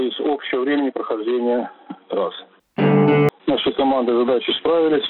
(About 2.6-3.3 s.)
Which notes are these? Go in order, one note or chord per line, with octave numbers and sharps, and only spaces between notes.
D2 D3 G3
D3